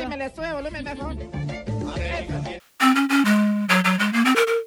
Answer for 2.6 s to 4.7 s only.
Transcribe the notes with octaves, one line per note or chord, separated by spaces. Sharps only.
C4
C#4
C#4
G#3
F#3
F#3
G#3
A#3
C4
A#4
A#4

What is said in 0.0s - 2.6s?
Sí, me le sube volumen mejor. Ay,